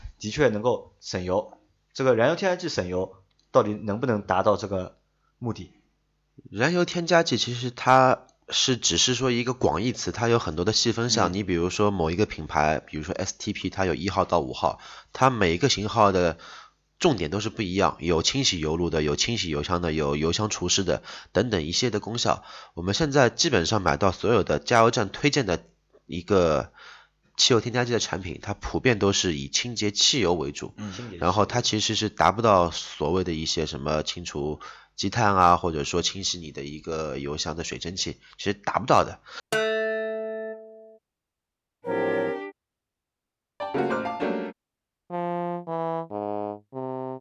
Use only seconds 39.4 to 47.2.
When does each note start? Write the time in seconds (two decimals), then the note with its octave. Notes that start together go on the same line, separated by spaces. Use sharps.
39.52 A3
41.86 A2 F3 F#3 C4 D4 G4 A#4 C#5
43.60 D5 G5 A5
43.74 C#3 F#3 A3 A#3 F4 F#4
43.90 A1 C5 D6 F6 F#6
44.05 F5 A5 D6
44.20 F#3 G3 A3 A#3 C#4 D4
45.11 F3
45.67 E3
46.11 G#2
46.73 C3